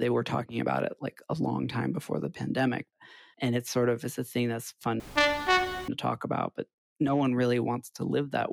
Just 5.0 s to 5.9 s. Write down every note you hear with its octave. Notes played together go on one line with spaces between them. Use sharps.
D4
F#4